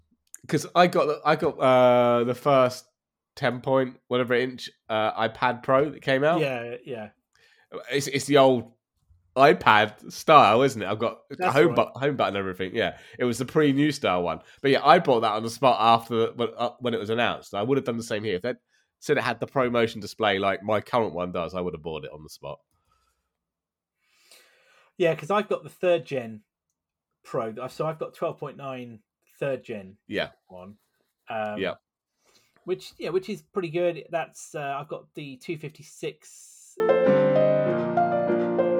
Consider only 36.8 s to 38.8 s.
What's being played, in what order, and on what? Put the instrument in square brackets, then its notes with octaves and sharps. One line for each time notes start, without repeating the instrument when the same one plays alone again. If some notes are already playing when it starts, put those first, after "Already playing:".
Already playing: [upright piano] F3 A#3 F4 [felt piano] A4
[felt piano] C5
[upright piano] D3 G3 C4
[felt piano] D#5
[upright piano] A#2 F3 A#3
[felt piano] F5
D5
[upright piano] A#2 F3 A#3 D4
[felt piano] C5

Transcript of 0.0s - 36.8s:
because I got the- I got uh, the first ten point whatever inch uh, iPad Pro that came out. Yeah, yeah. it's it's the old iPad style, isn't it? I've got That's home right. button, home button, and everything. Yeah, it was the pre-new style one. But yeah, I bought that on the spot after when, uh, when it was announced. I would have done the same here if said it had the promotion display like my current one does. I would have bought it on the spot. Yeah, because I've got the third gen Pro. So I've got 12.9 third gen Yeah, one. Um, Yeah. Which yeah, which is pretty good. That's uh, I've got the 256.